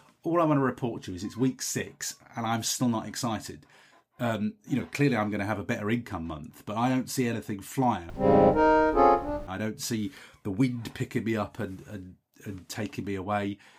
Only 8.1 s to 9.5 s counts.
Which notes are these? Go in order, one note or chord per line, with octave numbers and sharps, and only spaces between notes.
F2 G#2 C#3 G3 C4
D#4 A#4
C4 C#4 F4 G#4 A4
D4